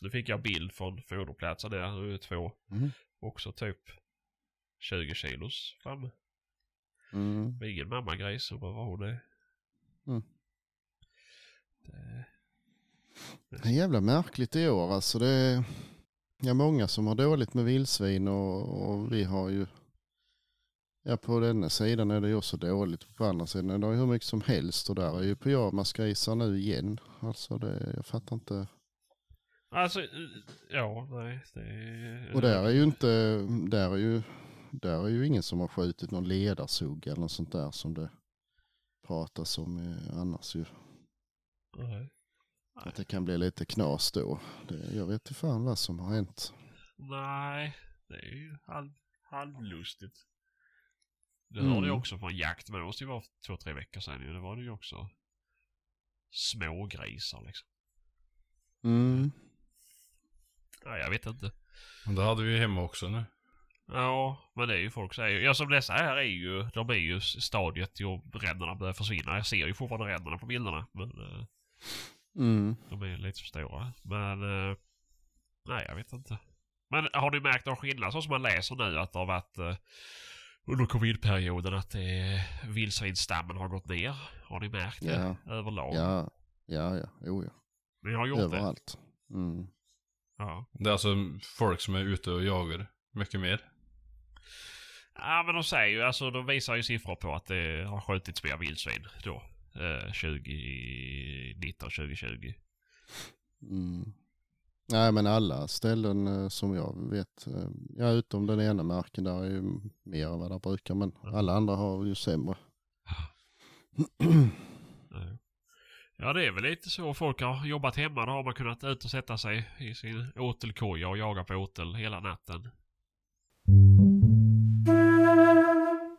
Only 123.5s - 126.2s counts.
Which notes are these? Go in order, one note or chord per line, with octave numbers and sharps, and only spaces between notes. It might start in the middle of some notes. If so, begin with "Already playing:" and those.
G2
G3
A2
E4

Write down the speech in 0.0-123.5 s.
Nu fick jag bild från foderplatsen där. Nu är två. Mm. Också typ 20 kilos framme. Mm. Det är ingen mammagrej så vad var hon det? Mm. det... Det är jävla märkligt i år alltså. Det är ja, många som har dåligt med vildsvin och, och vi har ju Ja, på denna sidan är det ju också dåligt. På andra sidan är det hur mycket som helst och där är ju pyjamasgrisar nu igen. Alltså det, jag fattar inte. Alltså, ja, nej. Det, Och där är ju inte, där är ju, där är ju ingen som har skjutit någon ledarsugg eller något sånt där som det pratas om eh, annars ju. Nej. Att det kan bli lite knas då. Det, jag vet inte fan vad som har hänt. Nej, det är ju halv, halvlustigt. Det Mm. hörde jag också från jakt, men det måste ju vara två, tre veckor sedan ju. Det var det ju också smågrisar liksom. Mm. Nej, jag vet inte. Men det hade vi ju hemma också nu. Ja, men det är ju folk säger ju. Ja, som dessa här är ju, de är ju stadiet till ränderna börjar försvinna. Jag ser ju fortfarande ränderna på bilderna, men eh, Mm. de är lite för stora. Men, eh, nej jag vet inte. Men har du märkt någon skillnad så som man läser nu att det har varit eh, under covidperioden att eh, vildsvinsstammen har gått ner? Har ni märkt det överlag? Ja, ja, ja, jo ja. Ni har gjort det? Överallt. Mm. Ja. Det är alltså folk som är ute och jagar mycket mer. Ja men de säger ju, alltså de visar ju siffror på att det har skjutits mer vildsvin då. Eh, 2019, 2020. Mm. Nej men alla ställen eh, som jag vet, eh, ja utom den ena marken där är ju mer än vad det brukar men alla andra har ju sämre. Ja. Ja det är väl lite så. Folk har jobbat hemma. Då har man kunnat ut och sätta sig i sin åtelkoja och jaga på åtel hela natten.